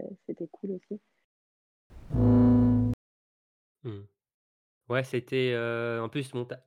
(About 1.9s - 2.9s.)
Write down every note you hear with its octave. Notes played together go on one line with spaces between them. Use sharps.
A1 B3